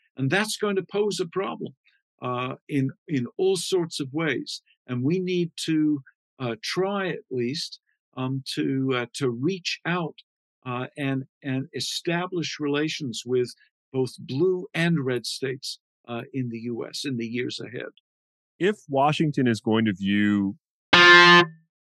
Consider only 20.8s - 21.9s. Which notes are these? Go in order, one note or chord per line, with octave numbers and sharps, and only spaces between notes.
F3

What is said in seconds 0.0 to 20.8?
And that's going to pose a problem uh, in, in all sorts of ways. And we need to uh, try at least um, to, to reach out uh, and and establish relations with both blue and red states uh, in the U.S. in the years ahead. If Washington is going to view